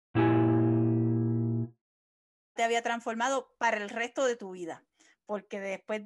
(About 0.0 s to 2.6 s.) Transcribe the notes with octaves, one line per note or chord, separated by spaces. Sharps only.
A#2 E4 G4 G#5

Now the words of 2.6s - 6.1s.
te había transformado para el resto de tu vida, porque después